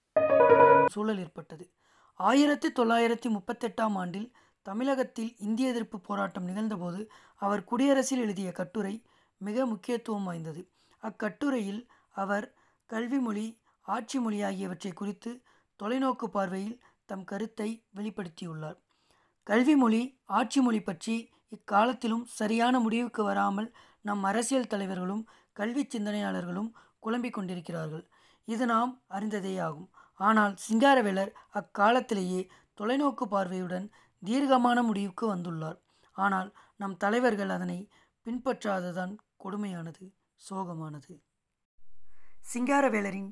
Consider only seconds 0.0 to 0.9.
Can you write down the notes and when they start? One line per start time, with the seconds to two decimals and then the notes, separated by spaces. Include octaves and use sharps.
0.16 D#5
0.30 C#5
0.40 B4
0.50 A#4
0.60 B4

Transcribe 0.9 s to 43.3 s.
சூழல் ஏற்பட்டது. ஆயிரத்தி தொள்ளாயிரத்தி முப்பத்தெட்டாம் ஆண்டில் தமிழகத்தில் இந்திய எதிர்ப்பு போராட்டம் நிகழ்ந்தபோது அவர் குடியரசில் எழுதிய கட்டுரை மிக முக்கியத்துவம் வாய்ந்தது. அக்கட்டுரையில் அவர் கல்வி மொழி ஆட்சி மொழி ஆகியவற்றை குறித்து தொலைநோக்கு பார்வையில் தம் கருத்தை வெளிப்படுத்தியுள்ளார். கல்வி மொழி ஆட்சி மொழி பற்றி இக்காலத்திலும் சரியான முடிவுக்கு வராமல் நம் அரசியல் தலைவர்களும் கல்வி சிந்தனையாளர்களும் குழம்பிக் கொண்டிருக்கிறார்கள். இது நாம் அறிந்ததேயாகும். ஆனால் சிங்காரவேலர் அக்காலத்திலேயே தொலைநோக்கு பார்வையுடன் தீர்க்கமான முடிவுக்கு வந்துள்ளார். ஆனால் நம் தலைவர்கள் அதனை பின்பற்றாததான் கொடுமையானது சோகமானது. சிங்காரவேலரின்